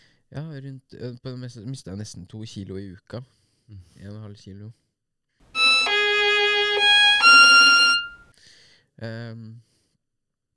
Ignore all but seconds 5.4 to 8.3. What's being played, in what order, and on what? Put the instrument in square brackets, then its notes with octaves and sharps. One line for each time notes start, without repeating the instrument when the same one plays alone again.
[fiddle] E6
G#4
G#5
F6